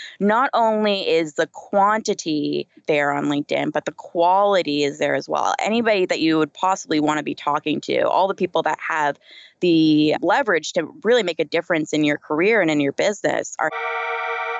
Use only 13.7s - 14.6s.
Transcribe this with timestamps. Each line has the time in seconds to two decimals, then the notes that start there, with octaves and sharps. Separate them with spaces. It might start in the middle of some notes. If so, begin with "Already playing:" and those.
13.71 A#4 E5 F#5 G5 D6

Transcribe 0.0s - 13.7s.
not only is the quantity there on LinkedIn, but the quality is there as well. Anybody that you would possibly want to be talking to, all the people that have the leverage to really make a difference in your career and in your business are